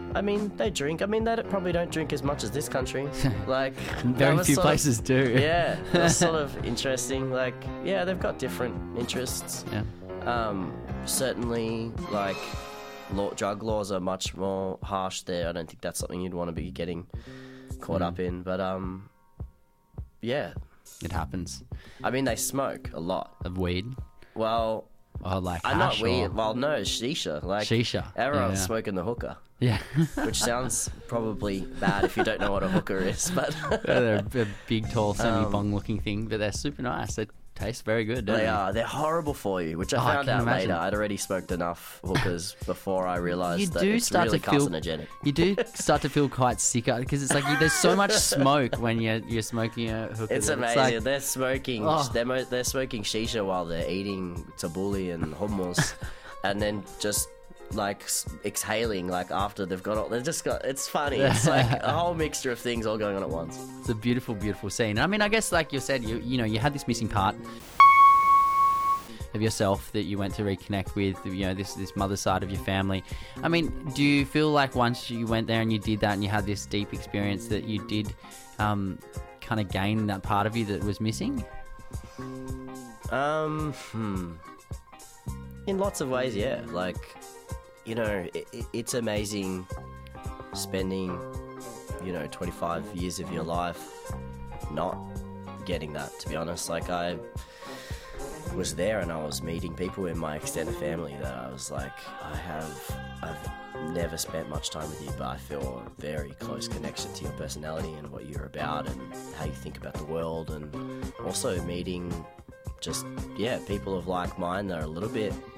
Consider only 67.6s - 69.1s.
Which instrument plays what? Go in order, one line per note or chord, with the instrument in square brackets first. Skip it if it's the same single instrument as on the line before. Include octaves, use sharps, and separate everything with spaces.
[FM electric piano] C#6